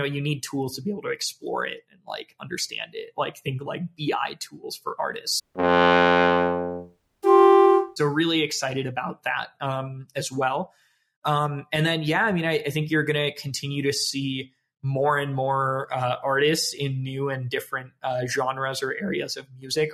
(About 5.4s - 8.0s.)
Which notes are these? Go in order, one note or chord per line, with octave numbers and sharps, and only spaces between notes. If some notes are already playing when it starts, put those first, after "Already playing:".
F2
F4 G4